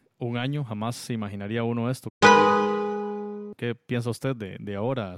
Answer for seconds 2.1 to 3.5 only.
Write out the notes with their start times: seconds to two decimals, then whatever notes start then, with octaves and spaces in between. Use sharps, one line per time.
2.22 G#3 B4 B5